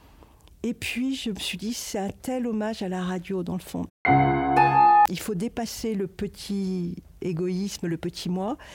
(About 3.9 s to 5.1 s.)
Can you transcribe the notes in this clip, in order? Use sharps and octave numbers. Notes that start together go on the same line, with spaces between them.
C#2 F#5 C7
G#5 A5 D#6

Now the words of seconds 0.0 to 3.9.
et puis, je me suis dit, c'est un tel hommage à la radio, dans le fond.